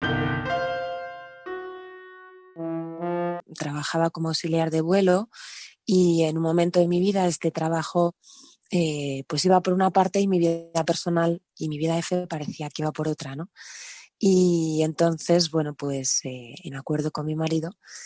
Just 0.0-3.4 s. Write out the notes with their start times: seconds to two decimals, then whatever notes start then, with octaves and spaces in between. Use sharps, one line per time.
0.02 G1 C2 D#3 G6 G7
0.46 C5 F5
1.46 F#4
2.57 E3
2.99 F3